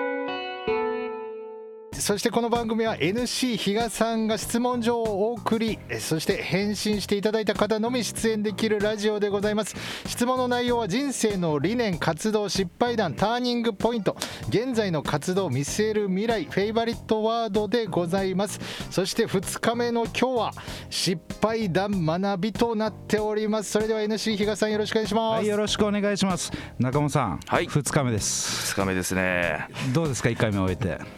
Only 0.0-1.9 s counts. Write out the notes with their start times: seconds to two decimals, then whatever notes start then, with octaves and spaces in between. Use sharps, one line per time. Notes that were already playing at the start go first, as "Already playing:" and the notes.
Already playing: C#4 B4
0.28 F#4
0.67 B3 A4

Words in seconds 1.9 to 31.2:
そしてこの番組は NC 比嘉さんが質問状をお送りそして返信していただいた方のみ出演できるラジオでございます。質問の内容は人生の理念活動失敗談ターニングポイント現在の活動見据える未来フェイバリットワードでございます。そして2日目の今日は 失敗談学びとなっております。それでは NC 比嘉さんよろしくお願いします、はいよろしくお願いします。中本さん、はい。2日目です。2日目ですね。どうですか？1回目終えて